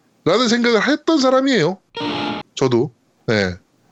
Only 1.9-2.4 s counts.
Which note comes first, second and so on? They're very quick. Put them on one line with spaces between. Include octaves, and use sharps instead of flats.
A#4 D4 F4 A3 G#4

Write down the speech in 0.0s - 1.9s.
라는 생각을 했던 사람이에요.